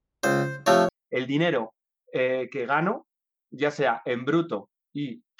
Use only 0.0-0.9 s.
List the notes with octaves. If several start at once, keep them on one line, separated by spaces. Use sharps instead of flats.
C#2 C5
C3 F3 A3 C#5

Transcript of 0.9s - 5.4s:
el dinero eh, que gano, ya sea en bruto y